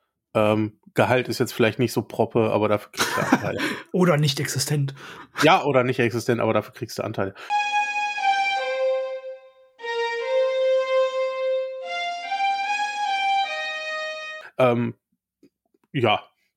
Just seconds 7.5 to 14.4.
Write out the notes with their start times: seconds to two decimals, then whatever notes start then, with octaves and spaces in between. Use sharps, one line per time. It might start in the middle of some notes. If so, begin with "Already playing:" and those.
Already playing: G#5
8.22 G5
8.64 C5
9.84 A#4
10.25 C5
11.86 F5
12.27 G5
12.67 G#5
13.08 G5
13.48 D#5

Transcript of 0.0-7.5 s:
Ähm, Gehalt ist jetzt vielleicht nicht so proppe, aber dafür kriegst du Anteile. oder nicht existent. Ja, oder nicht existent, aber dafür kriegst du Anteile.